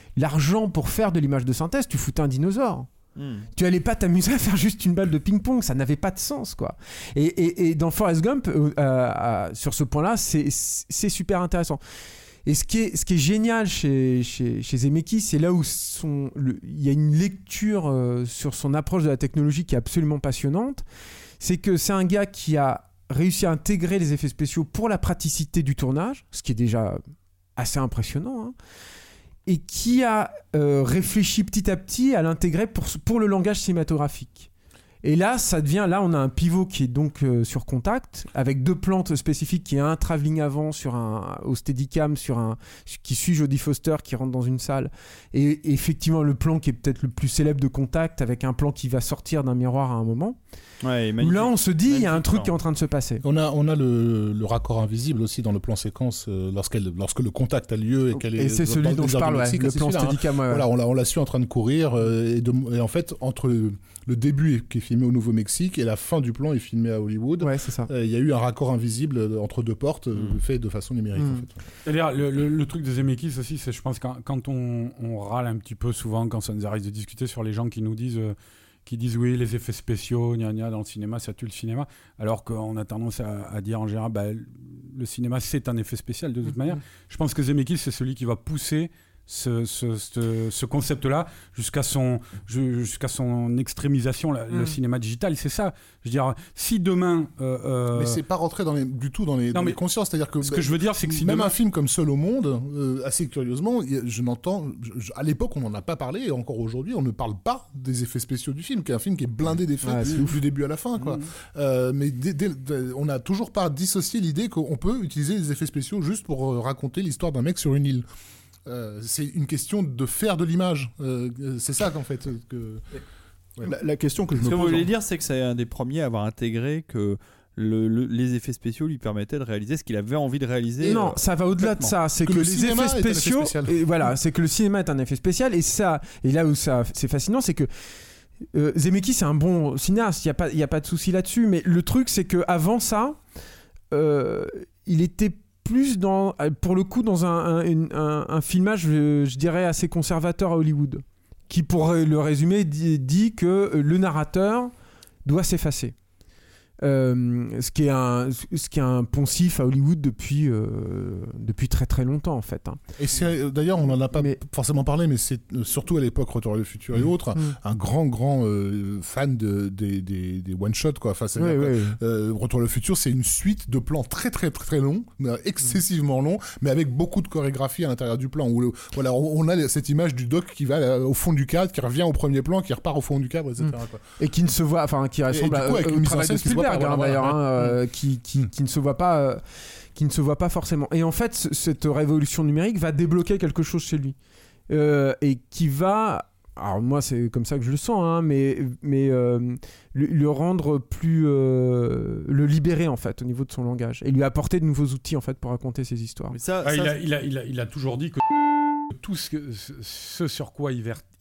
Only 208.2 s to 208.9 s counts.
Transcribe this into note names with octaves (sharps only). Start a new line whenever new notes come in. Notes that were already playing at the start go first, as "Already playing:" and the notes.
Already playing: A5
D4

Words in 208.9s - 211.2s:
tout ce, que- ce- ce sur quoi il, ver-